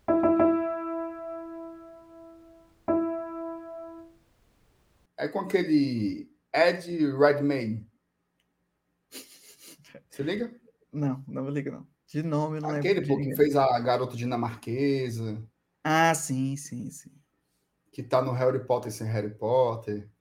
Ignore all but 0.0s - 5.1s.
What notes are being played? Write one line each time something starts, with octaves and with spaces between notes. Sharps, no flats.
E4
E4
E4
E4